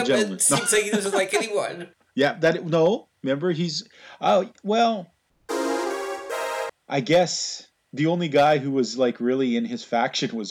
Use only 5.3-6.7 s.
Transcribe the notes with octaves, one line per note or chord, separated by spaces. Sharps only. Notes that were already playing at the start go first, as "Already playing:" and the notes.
C#4 E4 F4 G#4 A#4 C5
G4 C#5
A#4 C5 D#5 E5 G#5 A#5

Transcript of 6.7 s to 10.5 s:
I guess the only guy who was like really in his faction was